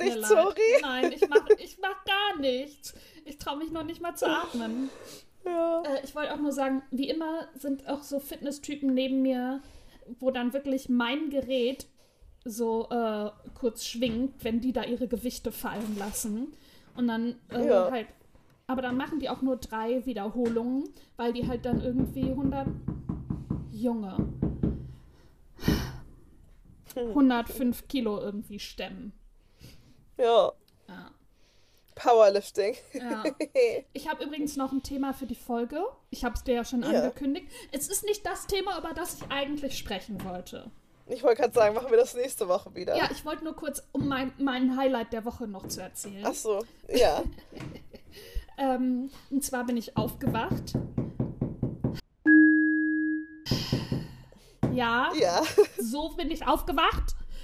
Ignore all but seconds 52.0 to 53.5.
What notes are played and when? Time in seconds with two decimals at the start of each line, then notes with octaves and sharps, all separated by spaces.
52.26 D#4 G#6